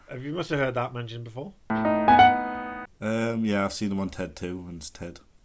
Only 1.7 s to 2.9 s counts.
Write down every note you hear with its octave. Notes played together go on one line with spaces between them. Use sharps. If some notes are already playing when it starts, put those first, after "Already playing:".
Already playing: A2
D#4
B3 G#5
F#5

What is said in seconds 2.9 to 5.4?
Um, yeah, I've seen him on TED too, and it's TED.